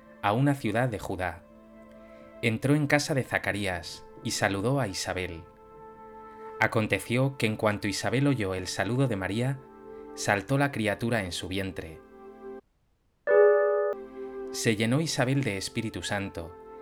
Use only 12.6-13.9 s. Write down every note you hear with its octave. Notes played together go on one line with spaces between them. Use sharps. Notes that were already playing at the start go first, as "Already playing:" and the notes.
G#4 B4 D5